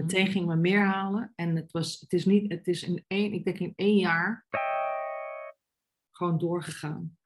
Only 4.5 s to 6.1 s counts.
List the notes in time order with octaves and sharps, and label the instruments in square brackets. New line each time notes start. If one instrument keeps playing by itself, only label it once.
[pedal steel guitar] C#5 D#5 E5 G5